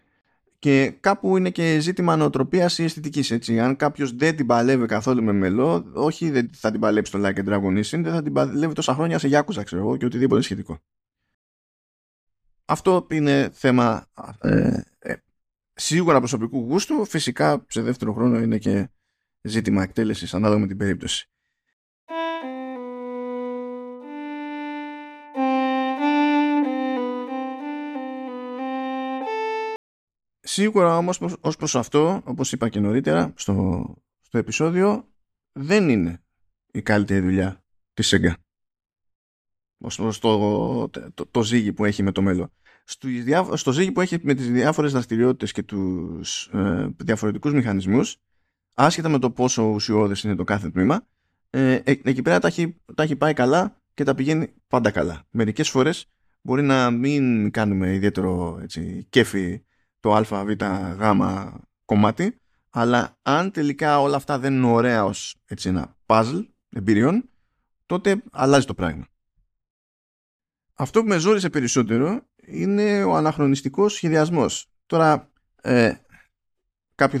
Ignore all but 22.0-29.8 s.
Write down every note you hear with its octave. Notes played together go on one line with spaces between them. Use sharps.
E4
C4
B3
D4
C4
D4
C4
B3
C4
D4
C4
B3
C4
A4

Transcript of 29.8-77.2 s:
Σίγουρα όμως ως προς αυτό, όπως είπα και νωρίτερα στο, στο επεισόδιο, δεν είναι η καλύτερη δουλειά της Sega. Ως προς το, το, το, ζύγι που έχει με το μέλλον. Στο, στο ζύγι που έχει με τις διάφορες δραστηριότητες και τους ε, διαφορετικούς μηχανισμούς, άσχετα με το πόσο ουσιώδες είναι το κάθε τμήμα, ε, ε, εκεί πέρα τα έχει, τα έχει πάει καλά και τα πηγαίνει πάντα καλά. Μερικές φορές μπορεί να μην κάνουμε ιδιαίτερο έτσι, κέφι το α, β, γ κομμάτι, αλλά αν τελικά όλα αυτά δεν είναι ωραία ως έτσι, ένα puzzle εμπειριών, τότε αλλάζει το πράγμα. Αυτό που με ζόρισε περισσότερο είναι ο αναχρονιστικός σχεδιασμός. Τώρα, ε, κάποιοι